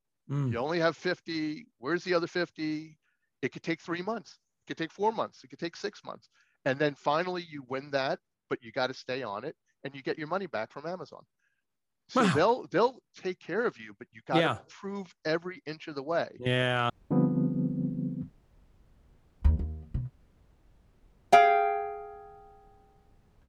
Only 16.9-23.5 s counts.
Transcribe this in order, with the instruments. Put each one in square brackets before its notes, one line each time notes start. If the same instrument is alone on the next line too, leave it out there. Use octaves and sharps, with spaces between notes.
[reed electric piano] D3 F3 G3 B3 C4
[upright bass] D#2
D#2
B2
[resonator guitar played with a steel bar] G#4 F5 G5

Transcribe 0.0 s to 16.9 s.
Mm. You only have 50. Where's the other 50? It could take three months. It could take four months. It could take six months. And then finally you win that, but you got to stay on it and you get your money back from Amazon. So Wow. they'll they'll take care of you, but you got to Yeah. prove every inch of the way Yeah.